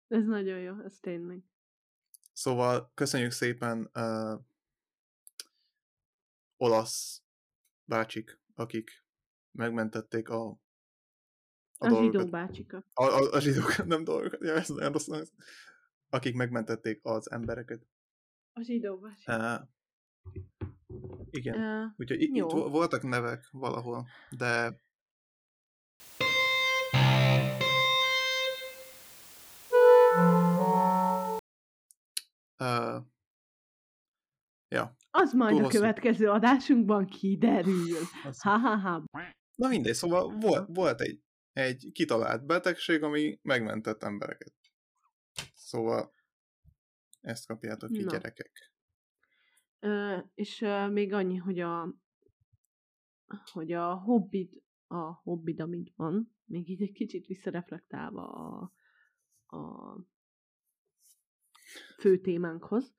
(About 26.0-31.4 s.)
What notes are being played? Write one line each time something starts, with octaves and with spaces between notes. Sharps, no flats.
C5
C2
C5
A4 B4
F3
F#3 A4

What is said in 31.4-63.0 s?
uh, ja. Az majd Túl a következő adásunkban kiderül. Ha-ha-ha. Na mindegy, szóval volt, volt egy egy kitalált betegség, ami megmentett embereket. Szóval ezt kapjátok ki, Na. gyerekek. Ö, és ö, még annyi, hogy a hogy a hobbid, a hobbid, amit van, még így egy kicsit visszareflektálva a, a fő témánkhoz.